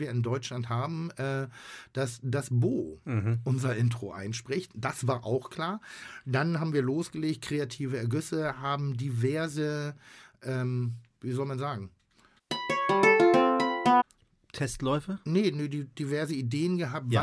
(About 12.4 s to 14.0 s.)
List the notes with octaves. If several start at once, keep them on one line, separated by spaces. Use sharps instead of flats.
B5
C#5
G3
A4
F4
C4
B5
B3